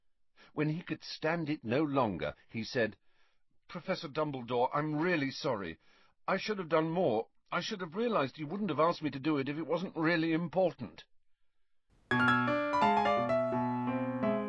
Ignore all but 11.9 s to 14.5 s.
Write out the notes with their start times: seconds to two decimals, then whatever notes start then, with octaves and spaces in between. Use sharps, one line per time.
12.11 B2 G#6
12.20 F6
12.28 E6 G#6
12.47 D4
12.73 B5
12.81 G#3 F5 A5
12.97 G#5
13.05 D5 F5
13.17 B2
13.29 E5
13.52 B2
13.87 C4
14.23 G#3 E5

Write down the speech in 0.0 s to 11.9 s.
When he could stand it no longer, he said, "Professor Dumbledore, I'm really sorry. I should have done more. I should have realized you wouldn't have asked me to do it if it wasn't really important."